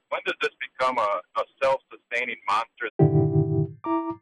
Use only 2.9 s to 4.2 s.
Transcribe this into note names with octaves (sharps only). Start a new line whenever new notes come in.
G2 A#2 D3 D#3 E4 G4
E4 A#5 D6